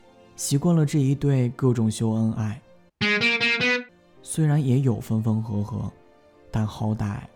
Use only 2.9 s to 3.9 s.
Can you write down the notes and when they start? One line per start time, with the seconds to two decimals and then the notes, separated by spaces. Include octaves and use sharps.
3.02 G#3
3.21 A#3
3.41 A#3
3.61 B3